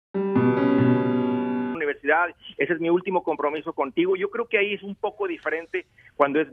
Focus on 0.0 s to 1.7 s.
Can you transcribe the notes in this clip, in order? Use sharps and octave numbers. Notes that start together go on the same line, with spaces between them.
G3
B2
C#4
B2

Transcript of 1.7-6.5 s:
la universidad, ese es mi último compromiso contigo. Yo creo que ahí es un poco diferente cuando es